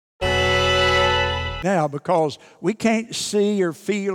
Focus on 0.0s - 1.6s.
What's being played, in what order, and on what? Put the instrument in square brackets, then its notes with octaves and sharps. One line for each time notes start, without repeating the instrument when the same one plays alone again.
[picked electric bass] E1 B2 [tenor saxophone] F#3 [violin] G#4 B5 [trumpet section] A4 B4